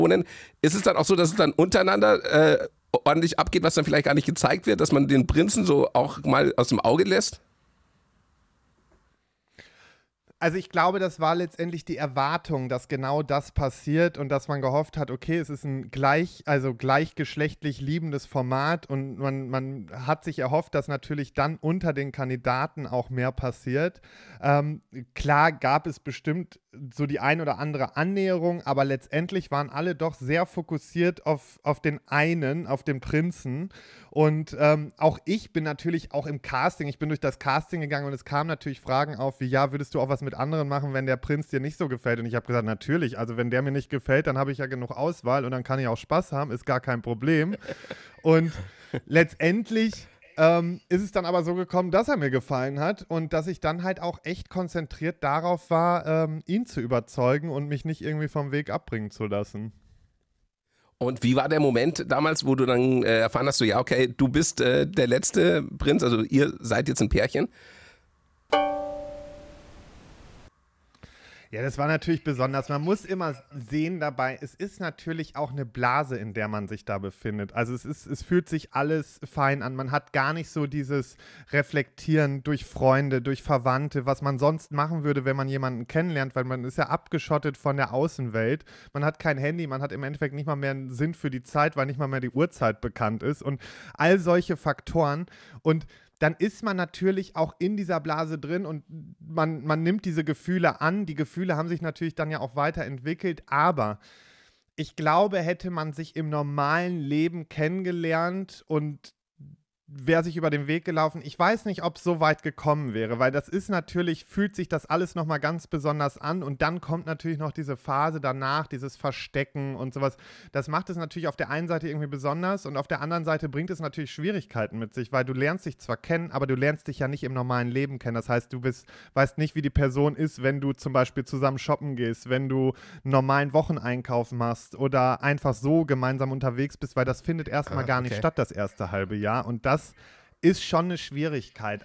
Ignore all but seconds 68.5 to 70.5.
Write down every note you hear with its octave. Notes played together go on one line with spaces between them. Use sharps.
D4 C#5 D5 G5